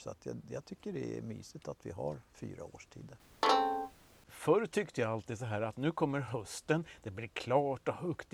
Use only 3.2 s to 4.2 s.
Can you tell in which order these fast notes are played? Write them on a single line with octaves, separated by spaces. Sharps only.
A3 C#3 C4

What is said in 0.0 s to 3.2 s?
Så att jag, jag tycker det är mysigt att vi har fyra årstider.